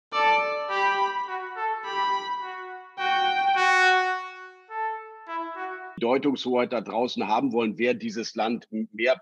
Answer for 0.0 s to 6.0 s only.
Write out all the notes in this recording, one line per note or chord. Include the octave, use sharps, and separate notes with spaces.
A4 D5
G4 B5
F#4
A4
G4 B5
F#4
F#4 G5
F#4
A4
E4
F#4